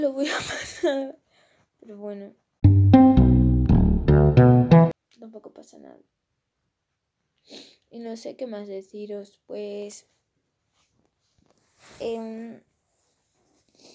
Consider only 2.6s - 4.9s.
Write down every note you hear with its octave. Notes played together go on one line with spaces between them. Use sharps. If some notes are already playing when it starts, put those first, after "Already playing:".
G2
C4
B1
D1
D2
B2
E3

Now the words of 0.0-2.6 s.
lo voy a pasar. Pero bueno,